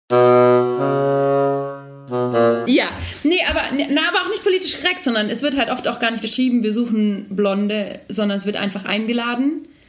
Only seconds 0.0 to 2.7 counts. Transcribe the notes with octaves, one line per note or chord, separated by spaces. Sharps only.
B2
C#3
B2
A#2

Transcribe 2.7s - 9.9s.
Ja. Nee, aber, na, aber auch nicht politisch korrekt, sondern es wird halt oft auch gar nicht geschrieben, wir suchen Blonde, sondern es wird einfach eingeladen.